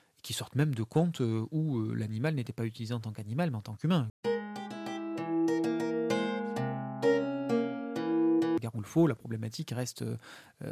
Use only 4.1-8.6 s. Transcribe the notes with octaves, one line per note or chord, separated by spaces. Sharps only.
G#3 A#4
G4
E4
G4
E3
A#4
A#3
A#4
G#3 C5
C3
C#4 A#4
A#3
E3
E3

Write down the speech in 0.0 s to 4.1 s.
qui sortent même de contes euh, où l'animal n'était pas utilisé en tant qu'animal, mais en tant qu'humain.